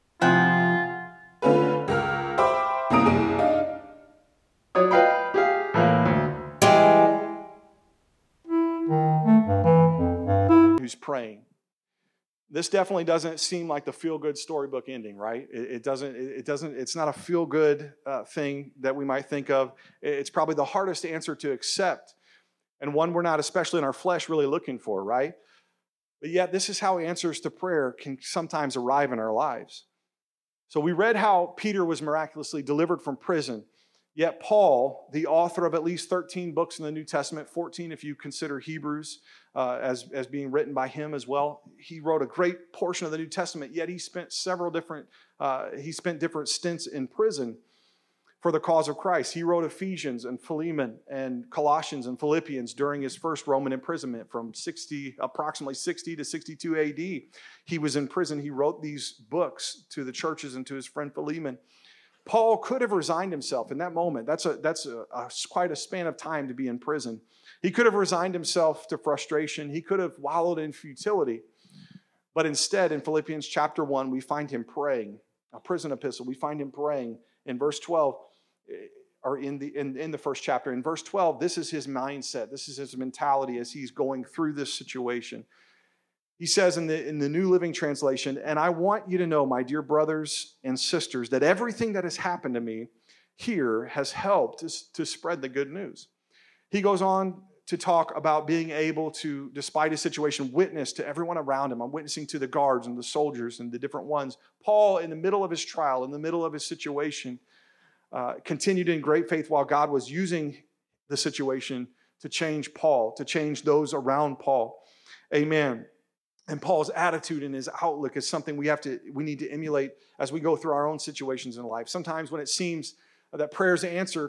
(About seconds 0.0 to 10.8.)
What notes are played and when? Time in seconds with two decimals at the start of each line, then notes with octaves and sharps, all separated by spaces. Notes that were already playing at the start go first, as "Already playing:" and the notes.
0.21 C3 F3 E4 F4 G#4 F#5 G5
1.42 D3 A3 C#4 F4 B4
1.88 C#2 A#4 F6
2.38 C5 E5 G5 B5 D6
2.90 C2 A#3 C#4 A#5 D#6 D7
3.05 F#1 C2 G#4
3.39 D4 D#4 F5
4.75 F#3 C#5 D5 D#6
4.91 B4 D#5 F5 G5 B5
5.34 G4 G#4 F5
5.74 A2 E3 A#3
6.05 D2
6.62 E3 G3 G#3
8.47 E4
8.89 D#3
9.24 A3
9.47 G2
9.64 E3
9.97 F2
10.24 G2
10.49 E4